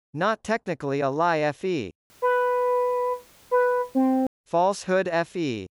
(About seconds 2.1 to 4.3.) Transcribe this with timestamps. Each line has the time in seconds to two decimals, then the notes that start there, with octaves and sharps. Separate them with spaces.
2.22 B4
3.51 B4
3.95 C4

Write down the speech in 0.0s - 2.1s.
Not technically a lie Fe.